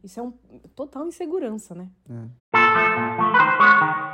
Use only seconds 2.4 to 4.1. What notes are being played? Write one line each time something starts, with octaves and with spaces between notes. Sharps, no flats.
A#2 A4
F3 A3
A#2
F3 A3
B4
D#3 C5
G#3 B3 C#5
D#3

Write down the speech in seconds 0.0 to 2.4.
Isso é um total insegurança, né? É.